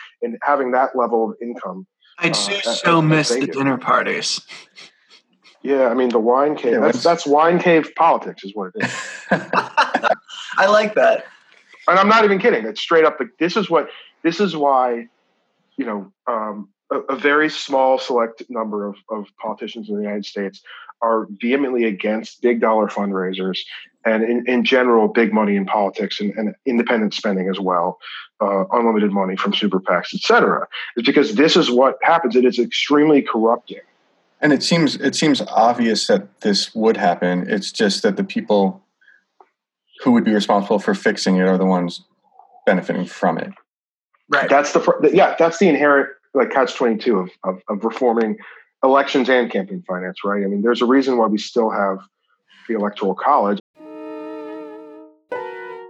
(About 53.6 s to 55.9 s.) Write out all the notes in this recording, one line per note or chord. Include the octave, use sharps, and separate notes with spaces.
D#4 A4
F#4 A#4 B4 A5